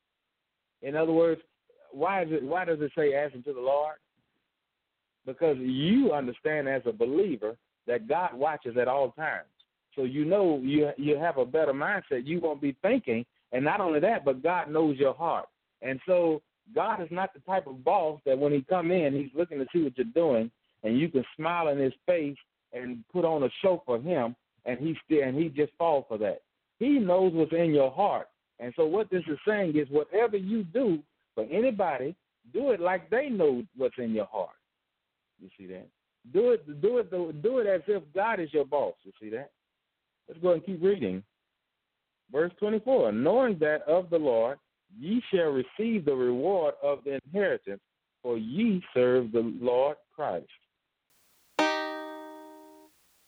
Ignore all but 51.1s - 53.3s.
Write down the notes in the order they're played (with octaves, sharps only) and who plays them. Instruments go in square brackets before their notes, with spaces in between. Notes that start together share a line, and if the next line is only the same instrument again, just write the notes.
[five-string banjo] D#4 G4